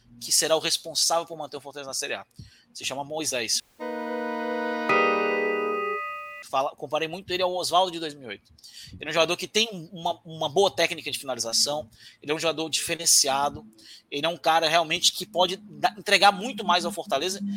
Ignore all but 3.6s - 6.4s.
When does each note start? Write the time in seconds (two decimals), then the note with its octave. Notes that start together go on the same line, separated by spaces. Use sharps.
3.81 A#3 D#4 B4
4.89 G3 G#4 D#6 B6 D#7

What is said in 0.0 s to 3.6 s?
que será o responsável por manter o Fortaleza na Série A se chama Moisés.